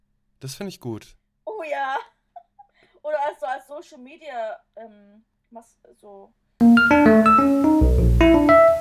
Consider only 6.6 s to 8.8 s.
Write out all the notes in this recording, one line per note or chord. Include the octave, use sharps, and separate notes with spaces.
A#3
F6
D4
A3
E6
C#4
D#4
B1
A#1
E4
D4
E5